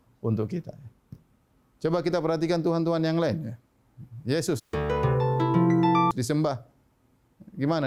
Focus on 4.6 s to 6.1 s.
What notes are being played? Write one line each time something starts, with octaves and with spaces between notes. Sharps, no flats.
D2
B4
C3
A5
E4
F3
B6
A5
D6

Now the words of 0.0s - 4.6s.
untuk kita. Coba kita perhatikan Tuhan-Tuhan yang lain ya. Yesus